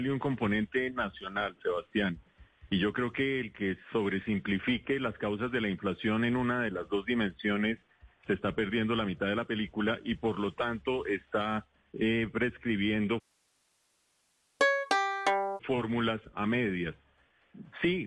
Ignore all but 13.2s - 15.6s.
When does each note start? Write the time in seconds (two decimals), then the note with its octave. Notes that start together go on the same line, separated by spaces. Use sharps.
14.61 C#5
14.91 G4
15.26 G3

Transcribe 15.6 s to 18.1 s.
fórmulas a medias. Sí,